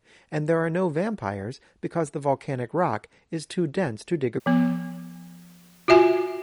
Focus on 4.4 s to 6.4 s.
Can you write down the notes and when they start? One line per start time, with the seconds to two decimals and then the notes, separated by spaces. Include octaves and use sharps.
4.46 F3 B3
5.88 F4 F#4 E5 G#5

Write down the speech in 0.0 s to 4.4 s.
And there are no vampires, because the volcanic rock is too dense to dig a